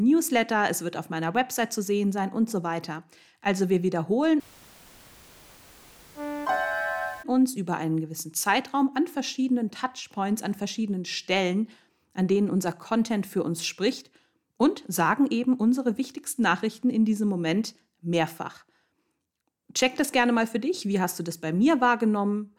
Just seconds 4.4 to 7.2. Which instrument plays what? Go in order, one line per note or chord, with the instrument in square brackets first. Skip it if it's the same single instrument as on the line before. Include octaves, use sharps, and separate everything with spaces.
[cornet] D4
[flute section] D5 G#5 G6 [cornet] E5 [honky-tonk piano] F#5 C6